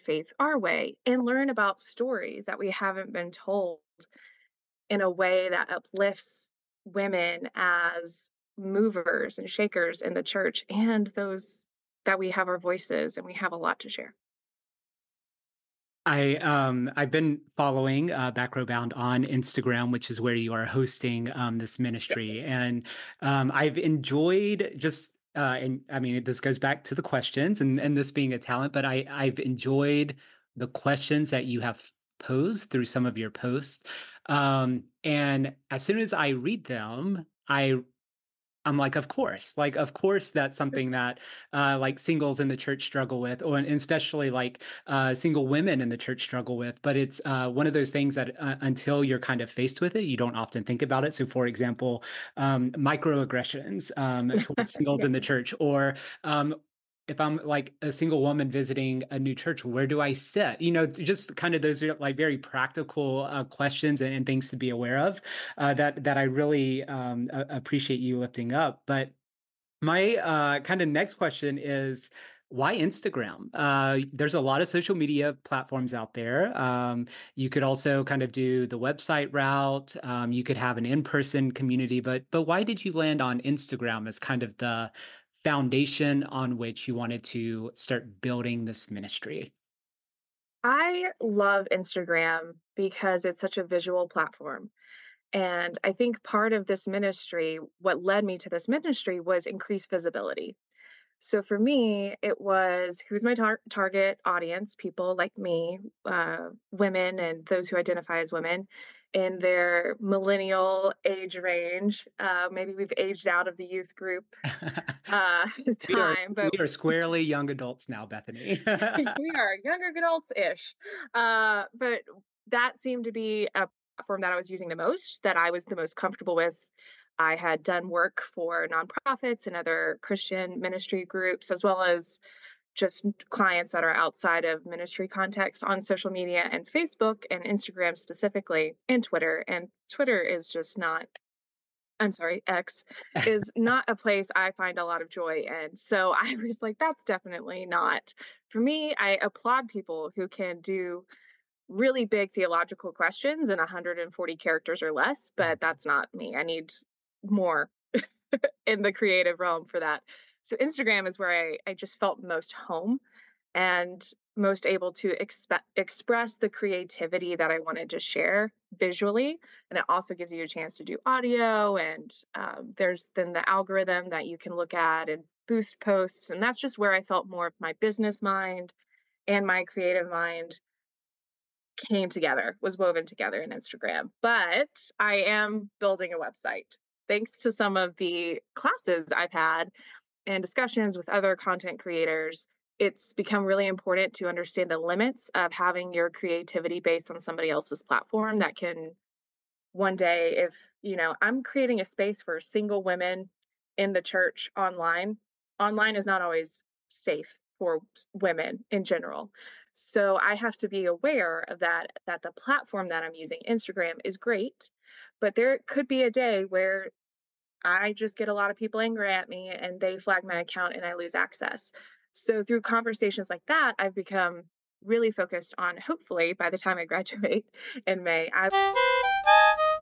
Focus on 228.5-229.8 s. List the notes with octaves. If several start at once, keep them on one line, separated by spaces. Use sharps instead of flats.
G4
B4 C5
G5
D#5 G#5 A5
D#5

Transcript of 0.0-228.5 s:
faith our way and learn about stories that we haven't been told in a way that uplifts women as movers and shakers in the church and those that we have our voices and we have a lot to share. I um I've been following uh, Back Row Bound on Instagram, which is where you are hosting um, this ministry, and um, I've enjoyed just uh, and I mean this goes back to the questions and and this being a talent, but I I've enjoyed the questions that you have posed through some of your posts, um, and as soon as I read them, I I'm like, of course, like, of course, that's something that uh, like singles in the church struggle with, or and especially like uh, single women in the church struggle with. But it's uh, one of those things that uh, until you're kind of faced with it, you don't often think about it. So, for example, um, microaggressions um, towards singles in the church, or um, if I'm like a single woman visiting a new church, where do I sit? You know, just kind of those are like very practical uh, questions and, and, things to be aware of uh, that that I really um, appreciate you lifting up. But my uh, kind of next question is why Instagram? Uh, there's a lot of social media platforms out there. Um, you could also kind of do the website route. Um, you could have an in-person community, but but why did you land on Instagram as kind of the foundation on which you wanted to start building this ministry? I love Instagram because it's such a visual platform. And I think part of this ministry, what led me to this ministry was increased visibility. So for me, it was who's my tar- target audience? People like me, uh, women, and those who identify as women in their millennial age range. Uh, maybe we've aged out of the youth group uh, time, we are, but we are squarely young adults now, Bethany. we are younger adults ish. Uh, but that seemed to be a platform that I was using the most, that I was the most comfortable with I had done work for nonprofits and other Christian ministry groups, as well as just clients that are outside of ministry context on social media and Facebook and Instagram specifically, and Twitter. And Twitter is just not, I'm sorry, X is not a place I find a lot of joy in. So I was like, that's definitely not for me. I applaud people who can do really big theological questions in 140 characters or less, but mm-hmm. that's not me. I need more in the creative realm for that. So Instagram is where I, I just felt most home and most able to express the creativity that I wanted to share visually. And it also gives you a chance to do audio. And um, there's then the algorithm that you can look at and boost posts. And that's just where I felt more of my business mind and my creative mind came together, was woven together in Instagram. But I am building a website thanks to some of the classes I've had and discussions with other content creators, it's become really important to understand the limits of having your creativity based on somebody else's platform that can one day if you know i'm creating a space for single women in the church online online is not always safe for women in general so i have to be aware of that that the platform that i'm using instagram is great but there could be a day where I just get a lot of people angry at me and they flag my account and I lose access. So through conversations like that, I've become really focused on hopefully by the time I graduate in May, I